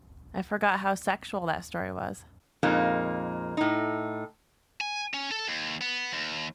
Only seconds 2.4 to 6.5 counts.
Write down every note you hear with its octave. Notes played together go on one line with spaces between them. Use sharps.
F2 A#2 G#3 A#3 D#4
A2 D#4
G#5
C#4
A4
D#2
B3
D#2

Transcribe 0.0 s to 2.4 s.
I forgot how sexual that story was.